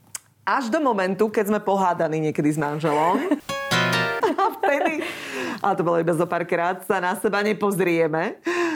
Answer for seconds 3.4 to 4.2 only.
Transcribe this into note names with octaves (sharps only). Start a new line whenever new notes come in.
C#5 G#5
B2 F3 F4 B4 D#5 E5
G4 A#4 A5 A#5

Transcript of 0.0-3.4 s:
až do momentu, keď sme pohádaní niekedy s manželom.